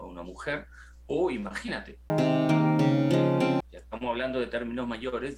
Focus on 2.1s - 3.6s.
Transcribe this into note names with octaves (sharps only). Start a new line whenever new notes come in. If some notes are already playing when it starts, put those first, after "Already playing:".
Already playing: D#3 G#3 D#4
C3 C4
D#3 A#3
C#3
F3 G#3
C#3 C4